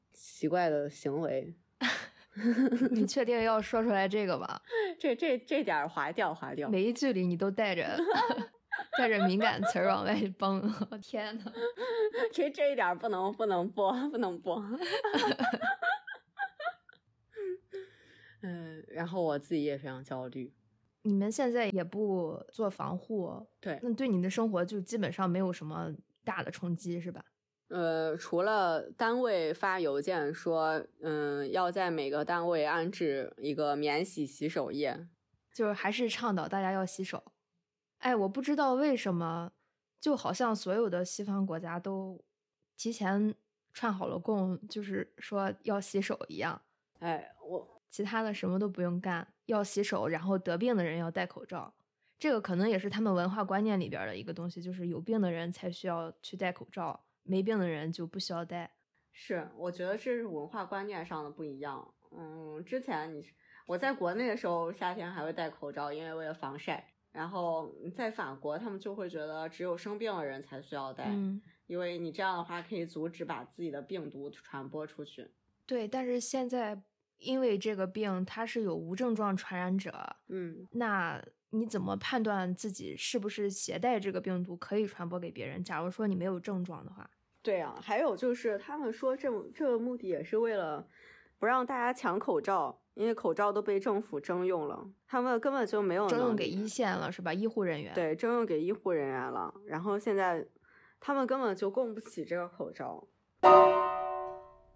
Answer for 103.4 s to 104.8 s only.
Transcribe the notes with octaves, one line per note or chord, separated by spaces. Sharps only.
F#4 D5 E5 A#5 C6 D#6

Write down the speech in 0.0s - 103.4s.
奇怪的行为，你确定要说出来这个吗？这这这点划掉划掉，每一句里你都带着带着敏感词儿往外蹦，我天呐，这这一点不能不能播不能播。嗯，然后我自己也非常焦虑。你们现在也不做防护，对，那对你的生活就基本上没有什么大的冲击，是吧？呃，除了单位发邮件说，嗯，要在每个单位安置一个免洗洗手液，就是还是倡导大家要洗手。哎，我不知道为什么，就好像所有的西方国家都提前串好了供，就是说要洗手一样。哎，我其他的什么都不用干，要洗手，然后得病的人要戴口罩。这个可能也是他们文化观念里边的一个东西，就是有病的人才需要去戴口罩。没病的人就不需要戴，是我觉得这是文化观念上的不一样。嗯，之前你我在国内的时候，夏天还会戴口罩，因为为了防晒。然后在法国，他们就会觉得只有生病的人才需要戴，因为你这样的话可以阻止把自己的病毒传播出去。对，但是现在因为这个病它是有无症状传染者，嗯，那。你怎么判断自己是不是携带这个病毒可以传播给别人？假如说你没有症状的话，对啊，还有就是他们说这这个目的也是为了不让大家抢口罩，因为口罩都被政府征用了，他们根本就没有征用给一线了，是吧？医护人员对，征用给医护人员了。然后现在他们根本就供不起这个口罩，